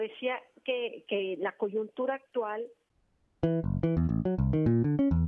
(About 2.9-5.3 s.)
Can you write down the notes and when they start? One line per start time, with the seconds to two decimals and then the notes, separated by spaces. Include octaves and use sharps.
3.43 E3
3.64 F#1
3.83 E3
3.97 E2
4.09 A1
4.25 F#3
4.38 C2
4.53 D#3
4.66 A#2
4.84 D3
4.99 C#4
5.11 E2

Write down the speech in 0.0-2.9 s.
decía que, que la coyuntura actual